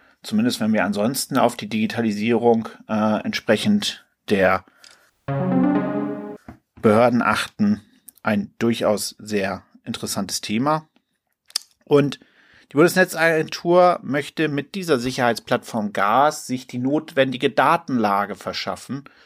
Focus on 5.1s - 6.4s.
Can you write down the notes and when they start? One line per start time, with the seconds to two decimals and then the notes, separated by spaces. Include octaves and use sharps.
5.28 C#3
5.40 F#3
5.52 C4
5.63 D4
5.75 G#3